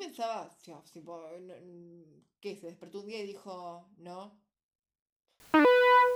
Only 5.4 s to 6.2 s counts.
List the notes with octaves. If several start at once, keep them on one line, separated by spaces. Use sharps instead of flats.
D#4
D4
B4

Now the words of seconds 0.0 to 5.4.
pensaba, sea, tipo, ¿qué? Se despertó un día y dijo, no.